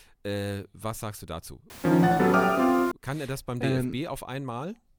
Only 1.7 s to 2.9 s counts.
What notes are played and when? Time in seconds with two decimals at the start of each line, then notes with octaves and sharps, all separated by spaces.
1.84 D#3 F3 C#4
2.02 A1 F#5 A6
2.19 F#3 G3 B3 C#4 A4
2.34 E5 G5 D6 D#6 F6
2.57 C4 F4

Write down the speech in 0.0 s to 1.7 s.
Äh, was sagst du dazu?